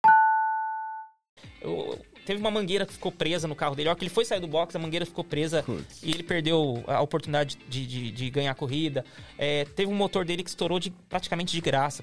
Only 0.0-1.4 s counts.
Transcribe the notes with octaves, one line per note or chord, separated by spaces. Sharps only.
A5 F#6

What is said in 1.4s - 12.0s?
Eu, teve uma mangueira que ficou presa no carro dele. Hora que ele foi sair do box, a mangueira ficou presa e ele perdeu a oportunidade de, de, de ganhar a corrida. É, teve um motor dele que estourou de, praticamente de graça.